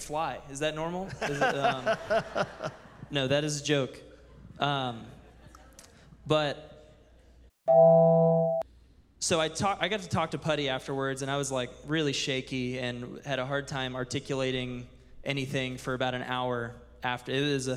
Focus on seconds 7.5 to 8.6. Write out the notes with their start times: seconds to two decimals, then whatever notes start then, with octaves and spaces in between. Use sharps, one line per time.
7.68 E3 E5 G5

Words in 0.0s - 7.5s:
fly. Is that normal? Is it, um, no, that is a joke. Um, but